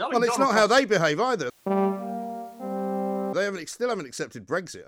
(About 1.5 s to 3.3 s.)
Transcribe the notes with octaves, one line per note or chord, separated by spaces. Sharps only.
G3 A3
A#3
G3 C4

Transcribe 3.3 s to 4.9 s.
They haven't still haven't accepted Brexit.